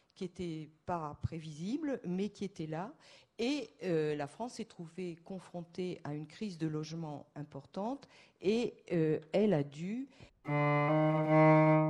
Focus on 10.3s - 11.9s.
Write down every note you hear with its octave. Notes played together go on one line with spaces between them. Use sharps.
D3
D#3
D#3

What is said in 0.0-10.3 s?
qui n'étaient pas prévisibles, mais qui étaient là. Et euh, la France s'est trouvée confrontée à une crise de logement importante et euh, elle a dû